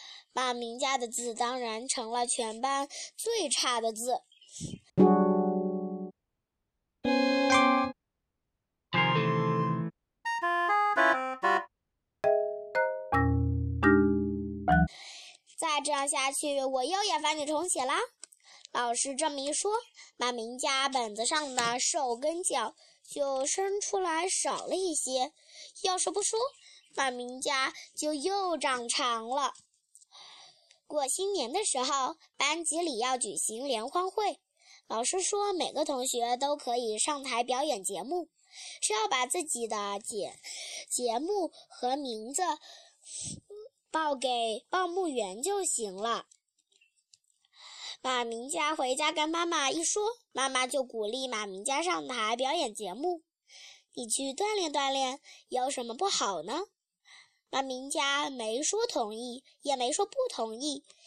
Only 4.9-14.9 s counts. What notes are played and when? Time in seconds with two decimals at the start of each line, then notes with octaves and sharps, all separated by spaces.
4.98 F#3 G3 D4 F#4 G#4
7.05 B3 C#4 C5 G#5
7.50 G5 C6 D6
8.94 C3 D#3 F3 A#4 C5 G#5 C6
9.15 E3 A3 A4
10.25 A#5
10.42 F4
10.68 G#4
10.97 C#4 E4 F4 B4
11.13 C4
11.43 G3 F4 F#4
12.24 G#4 D#5 E5 G5
12.75 C5 D#5 A#5 F#6
13.12 E2 A#2 C#4 E6 A#6
13.83 G#3 D4 D#4 G4 F6 A#6
14.68 D2 E3 F#3 F#6